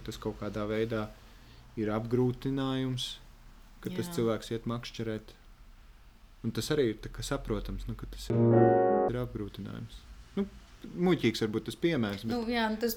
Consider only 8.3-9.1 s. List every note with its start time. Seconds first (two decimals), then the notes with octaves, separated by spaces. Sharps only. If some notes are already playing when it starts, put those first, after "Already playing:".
Already playing: A#2 G#3
8.51 C#4 F#4 A#4
8.90 G#3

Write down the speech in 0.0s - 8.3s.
tas kaut kādā veidā ir apgrūtinājums, ka Jā. tas cilvēks iet makšķerēt. Un tas arī ir saprotams, nu, ka tas